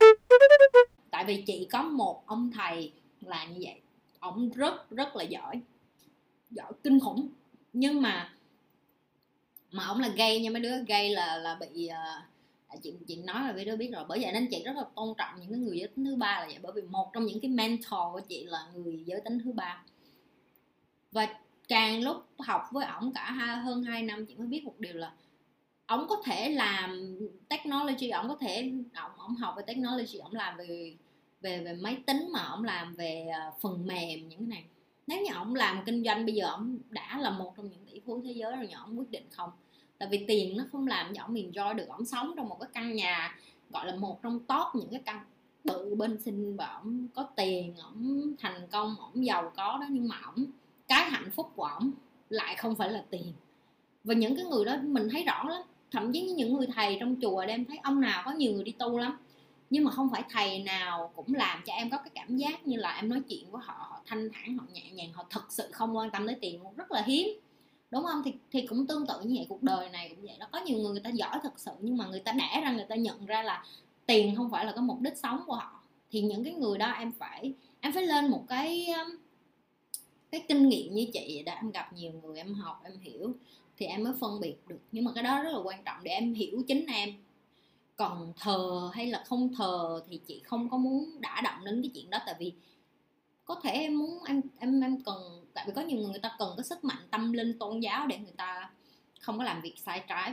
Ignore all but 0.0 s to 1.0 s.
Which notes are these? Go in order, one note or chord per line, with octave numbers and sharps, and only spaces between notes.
A4
B4
C#5
D5
C#5
B4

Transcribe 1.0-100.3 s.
Tại vì chị có một ông thầy là như vậy. Ông rất rất là giỏi giỏi kinh khủng. Nhưng mà mà ông là gay nha mấy đứa gay là là bị uh, chị chị nói là video biết rồi bởi vậy nên chị rất là tôn trọng những cái người giới tính thứ ba là vậy bởi vì một trong những cái mentor của chị là người giới tính thứ ba. Và càng lúc học với ổng cả hai, hơn 2 năm chị mới biết một điều là ổng có thể làm technology ổng có thể ổng ổng học về technology ổng làm về về về máy tính mà ổng làm về à, phần mềm những cái này nếu như ông làm kinh doanh, bây giờ ông đã là một trong những tỷ phú thế giới rồi, nhưng ông quyết định không. Tại vì tiền nó không làm cho ông enjoy được ông sống trong một cái căn nhà, gọi là một trong top những cái căn bự bên sinh và ổng có tiền, ổng thành công, ổng giàu có đó, nhưng mà ổng, cái hạnh phúc của ổng lại không phải là tiền. Và những cái người đó mình thấy rõ lắm. Thậm chí những người thầy trong chùa đem thấy ông nào có nhiều người đi tu lắm nhưng mà không phải thầy nào cũng làm cho em có cái cảm giác như là em nói chuyện với họ họ thanh thản, họ nhẹ nhàng, họ thực sự không quan tâm tới tiền, rất là hiếm. Đúng không? Thì thì cũng tương tự như vậy, cuộc đời này cũng vậy đó. Có nhiều người người ta giỏi thật sự, nhưng mà người ta đẻ ra, người ta nhận ra là tiền không phải là cái mục đích sống của họ. Thì những cái người đó em phải em phải lên một cái um, cái kinh nghiệm như chị đã em gặp nhiều người, em học, em hiểu, thì em mới phân biệt được. Nhưng mà cái đó rất là quan trọng để em hiểu chính em còn thờ hay là không thờ thì chị không có muốn đả động đến cái chuyện đó. Tại vì có thể em muốn em em em cần tại vì có nhiều người người ta cần cái sức mạnh tâm linh tôn giáo để người ta không có làm việc sai trái.